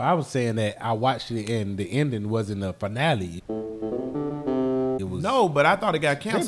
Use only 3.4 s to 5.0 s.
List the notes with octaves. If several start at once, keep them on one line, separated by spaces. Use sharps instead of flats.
A2
A2
B2
C3
D3
D3
C3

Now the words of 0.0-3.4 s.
I was saying that I watched it and the ending wasn't a finale.